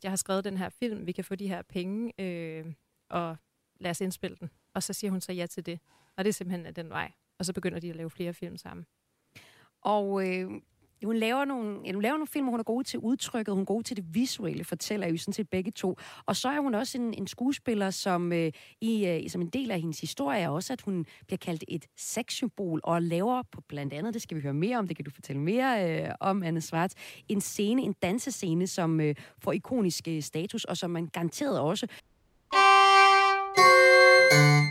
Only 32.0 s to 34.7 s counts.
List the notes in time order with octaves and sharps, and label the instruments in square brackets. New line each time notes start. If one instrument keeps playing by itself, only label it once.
[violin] G4 [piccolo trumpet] C6
[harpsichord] F#4 [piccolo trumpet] C5 [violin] C7
[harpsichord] D3 F#5